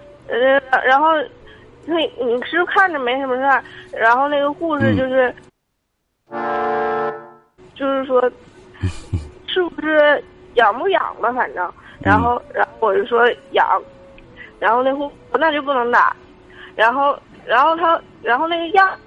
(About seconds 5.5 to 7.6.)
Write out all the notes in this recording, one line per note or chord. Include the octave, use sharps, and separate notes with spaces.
A#2 D3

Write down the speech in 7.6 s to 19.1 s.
就是说，是不是痒不痒吧？反正，然后然后我就说痒，然后那护那就不能打，然后。然后他，然后那个药，